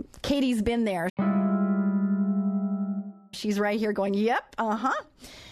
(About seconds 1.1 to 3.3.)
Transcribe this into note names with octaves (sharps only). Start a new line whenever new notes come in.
G3 G#3 E4 F4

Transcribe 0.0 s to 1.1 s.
Katie's been there.